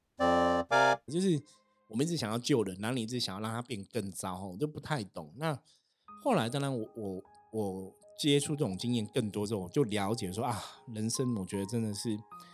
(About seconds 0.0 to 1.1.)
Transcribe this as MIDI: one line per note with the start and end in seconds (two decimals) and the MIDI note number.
0.20 0.60 41
0.20 0.60 60
0.20 0.60 74
0.71 0.93 48
0.71 0.93 70
0.71 0.93 74
0.71 0.93 77
0.71 0.93 80
0.71 0.93 86